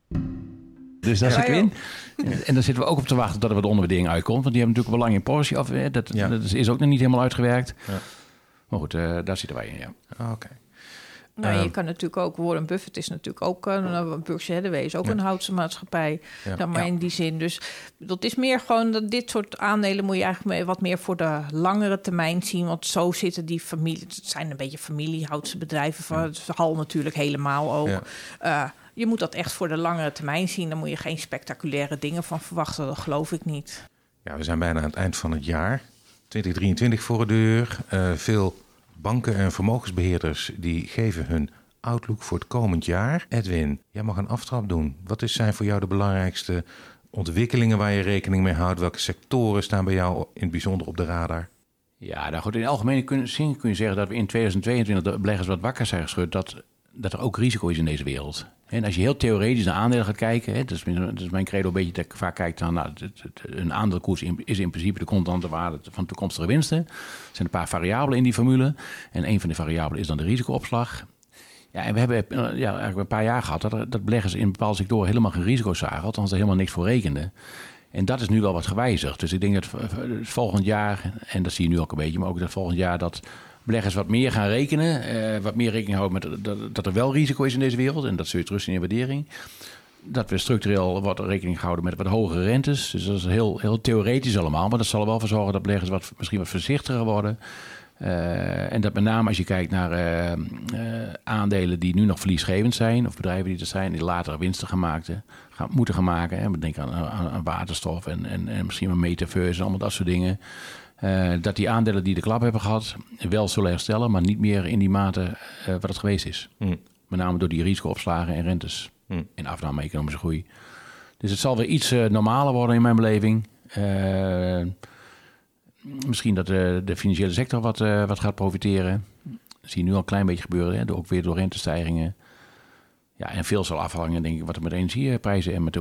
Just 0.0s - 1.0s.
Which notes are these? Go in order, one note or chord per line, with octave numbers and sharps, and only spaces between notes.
C4 E4